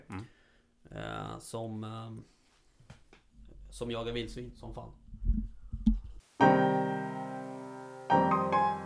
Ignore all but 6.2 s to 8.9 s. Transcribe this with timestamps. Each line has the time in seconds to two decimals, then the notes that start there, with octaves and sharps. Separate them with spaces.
6.40 C3 D#3 G3 C4 G5 A#5
8.10 F2 D#3 G3 C4 G5 A#5
8.31 C6 D#6
8.52 G#5 C6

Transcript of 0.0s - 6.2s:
Mm. Eh, som, ehm, som jagar vildsvin som fan.